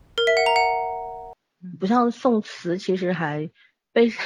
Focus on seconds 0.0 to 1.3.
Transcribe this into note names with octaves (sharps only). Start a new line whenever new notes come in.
A#4
E5
F#5
A#5
F#5